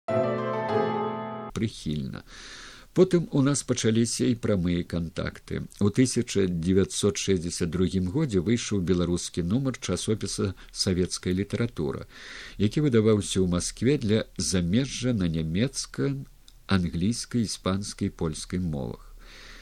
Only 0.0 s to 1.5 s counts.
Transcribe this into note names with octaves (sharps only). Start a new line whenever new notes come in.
B2 A3 C4 E5
D5
C5
A4
B2 A3 C4 G#4
G#4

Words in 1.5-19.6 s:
прыхільна. Потым у нас пачаліся і прамыя кантакты. У 1962 годзе выйшаў беларускі нумар часопіса савецкая літаратура, які выдаваўся ў Маскве для замежжа на нямецка, англійскай, іспанскай, польскай мовах.